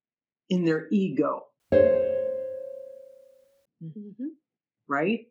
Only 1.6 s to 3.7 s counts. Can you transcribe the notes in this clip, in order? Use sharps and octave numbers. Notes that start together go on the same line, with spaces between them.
C5 C#5